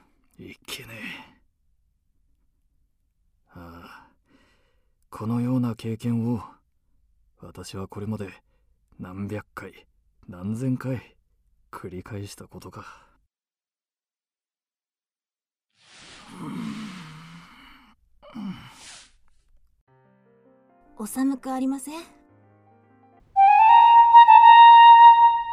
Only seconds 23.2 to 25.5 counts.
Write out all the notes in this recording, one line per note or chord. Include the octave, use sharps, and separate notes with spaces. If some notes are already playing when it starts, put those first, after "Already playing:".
G5
G#5
A5
A#5
A#5
A5
A#5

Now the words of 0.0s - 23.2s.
いけねえ。ああこのような経験を私はこれまで何百回何千回繰り返したことか。うん。お寒くありません？